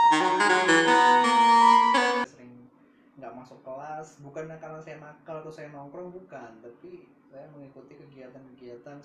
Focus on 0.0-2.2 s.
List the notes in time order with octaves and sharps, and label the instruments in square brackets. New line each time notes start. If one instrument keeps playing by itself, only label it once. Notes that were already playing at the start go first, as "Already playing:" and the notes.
Already playing: [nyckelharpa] A#5
[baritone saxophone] D#3
F#3
G#3
F#3
E3
[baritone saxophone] B3 [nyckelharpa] A#5
[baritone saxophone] A#3
[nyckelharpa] B5
[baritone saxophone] C#4
B3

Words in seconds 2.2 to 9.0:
sering nggak masuk kelas, bukannya karena saya nakal atau saya nongkrong bukan, tapi saya mengikuti kegiatan-kegiatan